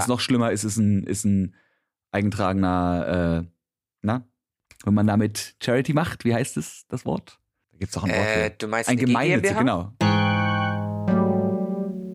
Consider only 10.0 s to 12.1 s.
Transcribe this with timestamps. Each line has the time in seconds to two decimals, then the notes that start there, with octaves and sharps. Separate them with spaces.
10.01 G#2 E3 G5 C#6 F#6
11.08 F#3 G3 A3